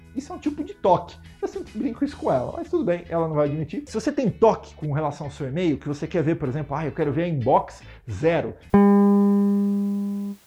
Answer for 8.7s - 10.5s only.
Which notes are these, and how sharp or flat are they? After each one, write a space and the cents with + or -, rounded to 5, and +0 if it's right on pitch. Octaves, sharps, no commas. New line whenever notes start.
G3 +45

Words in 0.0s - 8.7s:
Isso é um tipo de toque. Eu sempre brinco isso com ela, mas tudo bem, ela não vai admitir. Se você tem toque com relação ao seu e-mail, que você quer ver, por exemplo, ah, eu quero ver a inbox zero.